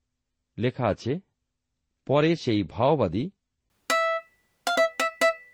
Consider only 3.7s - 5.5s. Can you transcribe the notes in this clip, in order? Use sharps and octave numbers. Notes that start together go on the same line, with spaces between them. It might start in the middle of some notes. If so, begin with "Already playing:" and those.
E5
F5
E5
E5
E5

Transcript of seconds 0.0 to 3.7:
লেখা আছে পরে সেই ভাওবাদী